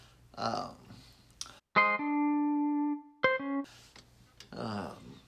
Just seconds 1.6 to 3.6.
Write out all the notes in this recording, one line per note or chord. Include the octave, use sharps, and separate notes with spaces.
G#3 C5 D#5 C6
D4
C5
C#4